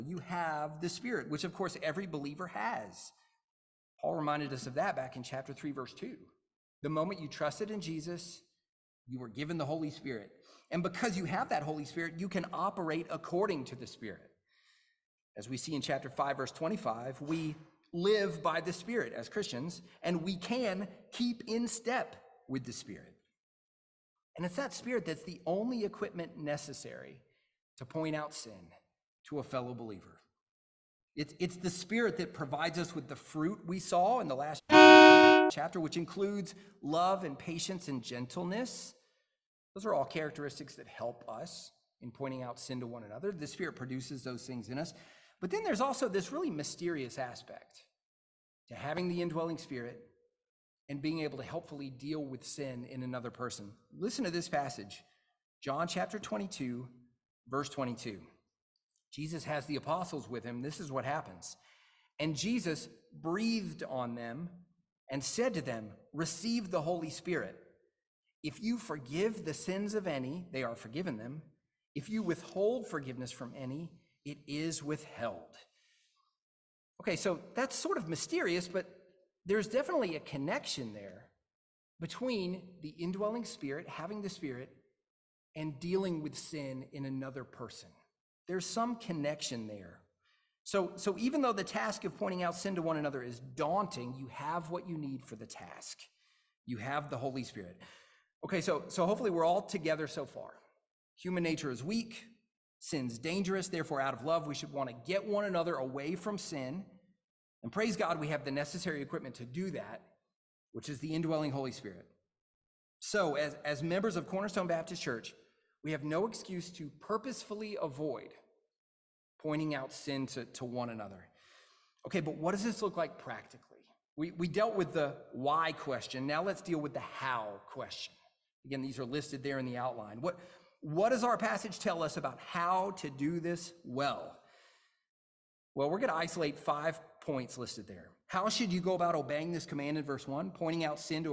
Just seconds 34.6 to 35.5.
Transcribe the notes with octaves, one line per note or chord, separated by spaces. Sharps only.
D#4 F#4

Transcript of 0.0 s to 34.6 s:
You have the Spirit, which of course every believer has. Paul reminded us of that back in chapter 3, verse 2. The moment you trusted in Jesus, you were given the Holy Spirit. And because you have that Holy Spirit, you can operate according to the Spirit. As we see in chapter 5, verse 25, we live by the Spirit as Christians, and we can keep in step with the Spirit. And it's that Spirit that's the only equipment necessary to point out sin to a fellow believer. It's, it's the Spirit that provides us with the fruit we saw in the last